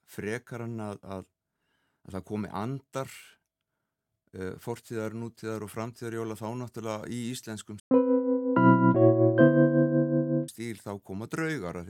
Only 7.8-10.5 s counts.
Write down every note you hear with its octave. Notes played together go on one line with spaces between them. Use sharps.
C4 B4
B2 F#3 C4 E4 B5 F6
A#2 E4 F#4 C#5
D3 B3 E4 C5 G6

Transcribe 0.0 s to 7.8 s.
frekar hann að, að, að það komi andar uh, fortíðar, nútíðar og framtíðarjóla þá náttúrulega í íslenskum